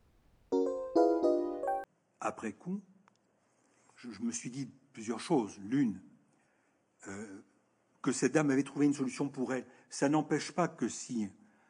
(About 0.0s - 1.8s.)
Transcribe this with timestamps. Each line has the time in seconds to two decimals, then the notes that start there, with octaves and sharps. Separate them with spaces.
0.52 C#4 F#4 A#4
0.66 C5
0.96 E4 F4 G#4 B4 D#5 F5
1.23 D4 F4 G4 B4 D#5
1.63 C#5 G5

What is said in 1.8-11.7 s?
après coup, je, me suis dit plusieurs choses. L'une, euh, que cette dame avait trouvé une solution pour elle. Ça n'empêche pas que si,